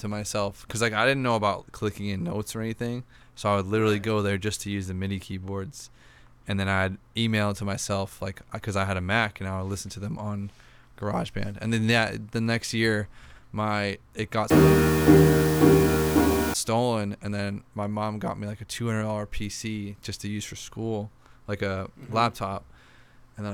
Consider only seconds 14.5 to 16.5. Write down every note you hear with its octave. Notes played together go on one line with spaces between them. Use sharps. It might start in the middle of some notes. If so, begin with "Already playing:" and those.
D#2 D#3 G3 D#4
D#2 D#3 G3
D#2 D#3 G3
D#2 D#3 G3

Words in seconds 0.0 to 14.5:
to myself because like i didn't know about clicking in notes or anything so i would literally go there just to use the midi keyboards and then i'd email it to myself like because i had a mac and i would listen to them on GarageBand. And then that the next year, my it got